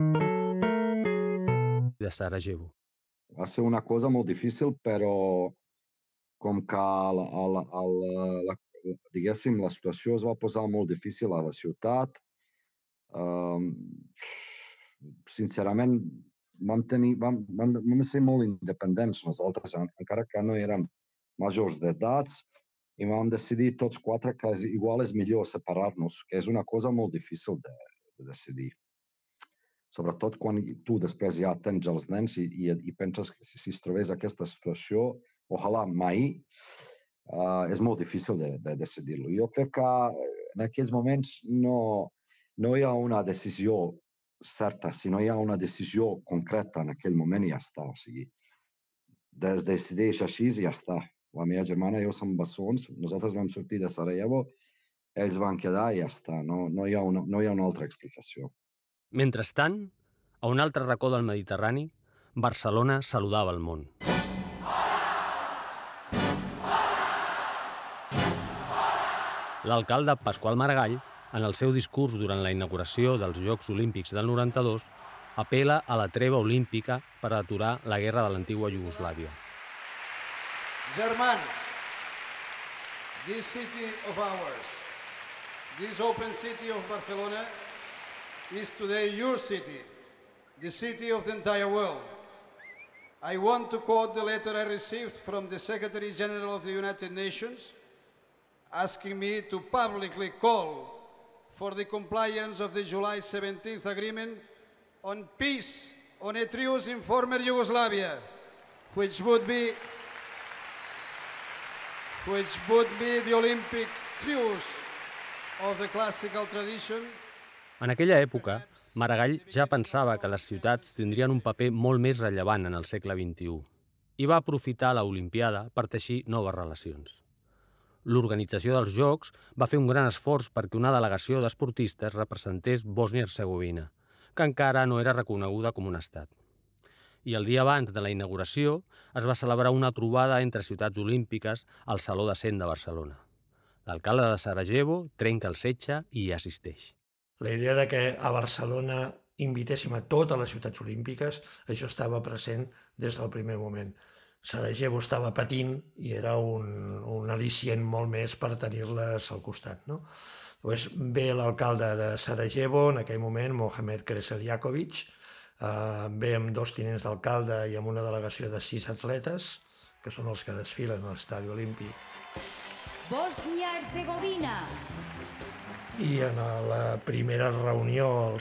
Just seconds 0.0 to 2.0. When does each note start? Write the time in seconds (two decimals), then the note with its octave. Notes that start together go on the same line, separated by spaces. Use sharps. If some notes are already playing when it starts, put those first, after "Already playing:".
Already playing: D#3
0.15 A#4
0.20 F#3 A4
0.62 A3 A#4
1.05 F#3 G#4
1.48 B2 A4